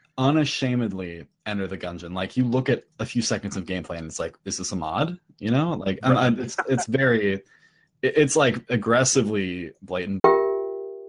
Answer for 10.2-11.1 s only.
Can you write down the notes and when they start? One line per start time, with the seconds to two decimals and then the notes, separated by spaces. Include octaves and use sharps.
10.24 F4 G4 A#4 E5 G5